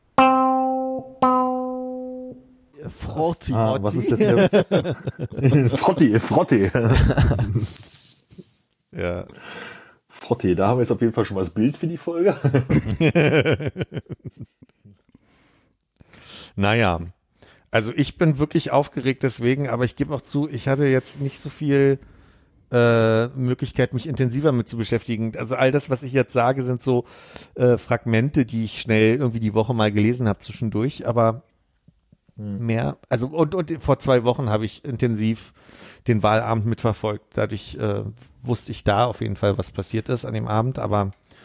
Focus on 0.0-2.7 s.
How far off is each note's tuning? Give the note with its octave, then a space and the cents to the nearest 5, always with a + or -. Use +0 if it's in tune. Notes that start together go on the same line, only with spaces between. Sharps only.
C4 +0
C4 -45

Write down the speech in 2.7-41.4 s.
Froti. Ah, was ist das denn? Frotti, Frotti. ja. Frotti, da haben wir jetzt auf jeden Fall schon mal das Bild für die Folge. Naja, also ich bin wirklich aufgeregt deswegen, aber ich gebe auch zu, ich hatte jetzt nicht so viel äh, Möglichkeit, mich intensiver mit zu beschäftigen. Also all das, was ich jetzt sage, sind so äh, Fragmente, die ich schnell irgendwie die Woche mal gelesen habe zwischendurch, aber mehr, also und, und vor zwei Wochen habe ich intensiv den Wahlabend mitverfolgt. Dadurch äh, wusste ich da auf jeden Fall, was passiert ist an dem Abend, aber